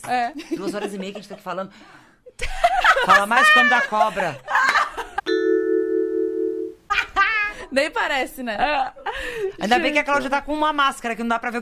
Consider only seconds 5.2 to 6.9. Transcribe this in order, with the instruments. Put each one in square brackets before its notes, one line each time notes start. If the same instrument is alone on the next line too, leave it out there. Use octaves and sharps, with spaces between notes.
[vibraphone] E4 F#4 A4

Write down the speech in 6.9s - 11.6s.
Nem parece, né? Ainda bem que a Cláudia tá com uma máscara, que não dá pra ver o